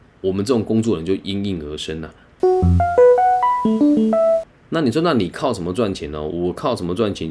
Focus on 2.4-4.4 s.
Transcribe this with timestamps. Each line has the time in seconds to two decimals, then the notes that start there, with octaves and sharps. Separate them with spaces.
2.43 F#4
2.62 F2
2.80 F5
2.98 B4
3.18 F#5
3.43 B5
3.65 A3
3.81 D4
3.97 A3
4.13 E5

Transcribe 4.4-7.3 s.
那你说，那你靠什么赚钱呢？我靠什么赚钱？